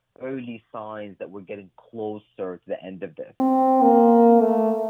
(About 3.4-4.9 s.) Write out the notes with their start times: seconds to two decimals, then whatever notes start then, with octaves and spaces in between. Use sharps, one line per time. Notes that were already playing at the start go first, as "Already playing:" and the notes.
Already playing: C4
3.82 A#3
4.40 A3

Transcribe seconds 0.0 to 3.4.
early signs that we're getting closer to the end of this.